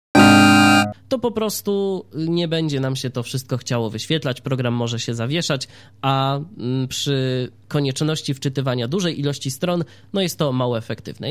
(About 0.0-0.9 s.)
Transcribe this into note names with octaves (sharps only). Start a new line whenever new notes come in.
G#2 C3 D4 G5 D#6 F6